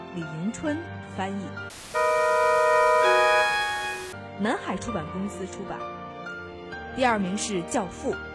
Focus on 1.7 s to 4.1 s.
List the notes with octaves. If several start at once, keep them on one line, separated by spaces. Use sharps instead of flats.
A#4 B4 D#5
F#4 G#5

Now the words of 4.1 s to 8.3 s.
南海出版公司出版。第二名是《教父》，